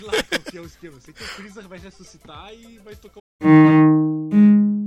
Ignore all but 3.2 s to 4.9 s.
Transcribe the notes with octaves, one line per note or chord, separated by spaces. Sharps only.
D#3
G#3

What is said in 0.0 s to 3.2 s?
lá qual que é o esquema. Sei que o Freeza vai ressuscitar e vai tocar